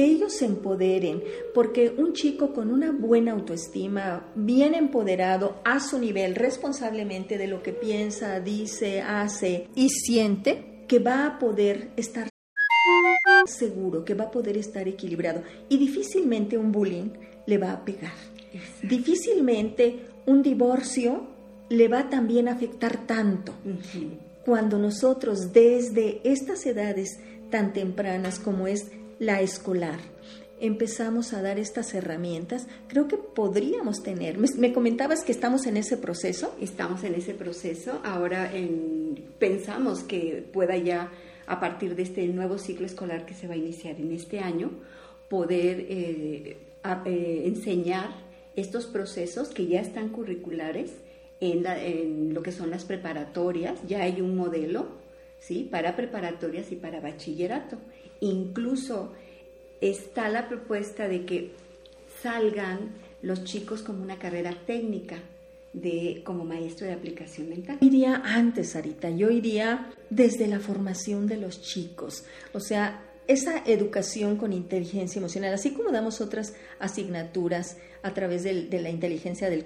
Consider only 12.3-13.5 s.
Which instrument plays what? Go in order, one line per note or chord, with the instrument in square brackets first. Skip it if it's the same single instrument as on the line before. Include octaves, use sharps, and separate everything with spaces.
[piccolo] G#6
[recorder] A#5 [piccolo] C7
[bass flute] F4
[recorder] F#5
[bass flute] F#4 [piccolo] G5 [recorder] G6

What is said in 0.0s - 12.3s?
ellos se empoderen, porque un chico con una buena autoestima, bien empoderado a su nivel, responsablemente de lo que piensa, dice, hace y siente, que va a poder estar